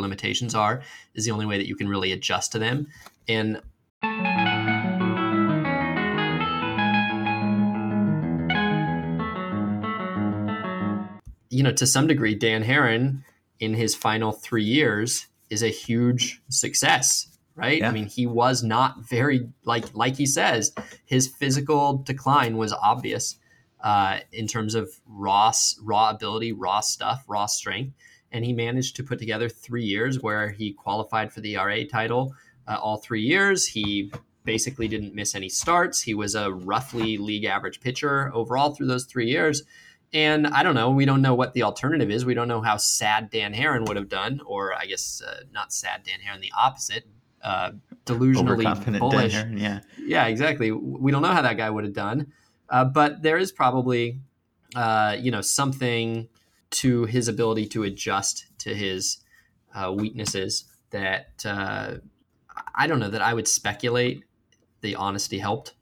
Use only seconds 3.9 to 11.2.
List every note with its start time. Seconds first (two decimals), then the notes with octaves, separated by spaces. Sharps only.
4.03 A3 A5
4.19 F#3
4.25 G#5
4.36 A2 G#5
4.46 F#5
4.52 A2
4.68 A3 F#5
4.84 F#3
5.00 A2 F#4
5.16 A2 E4
5.32 G#3 E4
5.48 D#3 D#4
5.64 E2 C#4
5.81 E2 D#4
5.96 G#3 F#4
6.13 D#3 G#4
6.29 E2
6.41 A4
6.46 E2
6.62 A2 B4
6.77 G#3 G#5
6.93 G#3 G#5
7.10 A2
7.26 A2 G#5
7.42 G#3
7.58 G#3
7.75 A2
7.91 G#3
8.07 D#3
8.22 E2
8.39 E2
8.50 F#5
8.55 G#3 G#5
8.71 D#3
8.87 E2
9.03 E2
9.19 A3
9.36 F#3
9.52 G#2
9.68 G#2
9.83 A3
10.00 F#3
10.16 G#2
10.32 G#2
10.48 A3
10.64 F#3
10.81 G#2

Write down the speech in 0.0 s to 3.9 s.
limitations are is the only way that you can really adjust to them. And